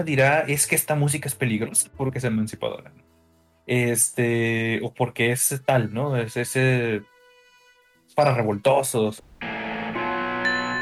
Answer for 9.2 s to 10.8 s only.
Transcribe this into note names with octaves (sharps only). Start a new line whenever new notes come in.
A2 E3 A#3
B2 F#3 F4
A6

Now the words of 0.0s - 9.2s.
dirá es que esta música es peligrosa porque es emancipadora. Este, o porque es tal, ¿no? Es ese para revoltosos